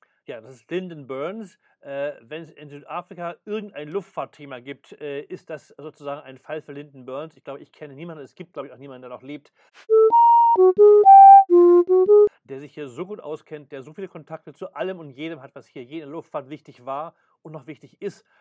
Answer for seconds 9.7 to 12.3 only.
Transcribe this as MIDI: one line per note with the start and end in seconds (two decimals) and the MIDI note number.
9.90 10.09 69
10.11 10.55 82
10.57 10.70 66
10.78 11.02 68
11.05 11.39 79
11.50 11.80 65
11.89 12.03 66
12.07 12.24 68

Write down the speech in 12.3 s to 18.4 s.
der sich hier so gut auskennt, der so viele Kontakte zu allem und jedem hat, was hier je in Luftfahrt wichtig war und noch wichtig ist.